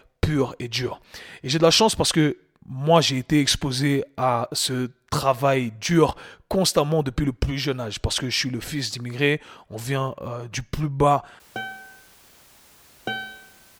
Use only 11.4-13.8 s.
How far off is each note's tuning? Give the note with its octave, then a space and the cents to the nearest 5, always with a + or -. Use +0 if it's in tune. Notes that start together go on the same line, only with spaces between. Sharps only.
G5 -35
G5 -35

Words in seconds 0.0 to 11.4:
pur et dur. Et j'ai de la chance parce que moi j'ai été exposé à ce travail dur constamment depuis le plus jeune âge parce que je suis le fils d'immigrés, on vient euh, du plus bas